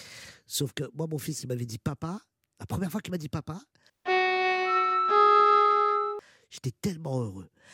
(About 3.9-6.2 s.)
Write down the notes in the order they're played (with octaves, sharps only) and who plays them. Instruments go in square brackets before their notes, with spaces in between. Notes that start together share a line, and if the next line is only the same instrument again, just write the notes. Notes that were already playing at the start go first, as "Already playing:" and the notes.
[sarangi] F#4
[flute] E6
[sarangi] G#4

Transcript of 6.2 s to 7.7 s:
j'étais tellement heureux.